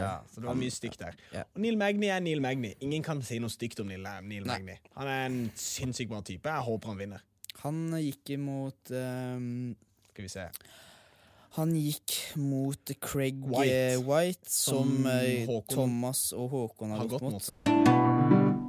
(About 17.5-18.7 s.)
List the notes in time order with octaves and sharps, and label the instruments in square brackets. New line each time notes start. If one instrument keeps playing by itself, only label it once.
[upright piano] A2 [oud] D4
[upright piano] B2 [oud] B3
[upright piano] B2
D3
G3